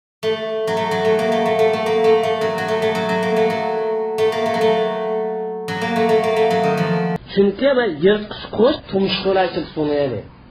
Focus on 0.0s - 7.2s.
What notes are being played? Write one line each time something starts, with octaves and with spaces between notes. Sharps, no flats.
A3
F#3
A3
F#3
A3
A#3
A3
A3
A3
A3
A#3
A3
A3
F#3
F#3
A3
A3
F#3
F#3
A#3
A3
F#3
A3
A#3
A3
F#3
A3
F#3
A#3
A3
A3
A#3
A3
F#3
D#3
F3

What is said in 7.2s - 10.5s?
chunki yirtqich qush tumshuqlashib suvni